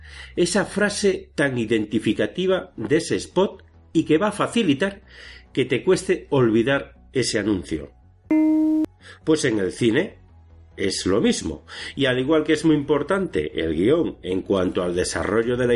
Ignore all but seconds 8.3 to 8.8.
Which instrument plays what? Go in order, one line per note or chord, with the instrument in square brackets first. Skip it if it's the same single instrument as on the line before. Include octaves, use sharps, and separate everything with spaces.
[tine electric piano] D#4